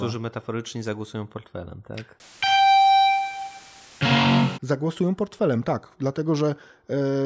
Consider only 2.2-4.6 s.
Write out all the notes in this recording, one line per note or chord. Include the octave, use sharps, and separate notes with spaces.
G5
C#3 A#3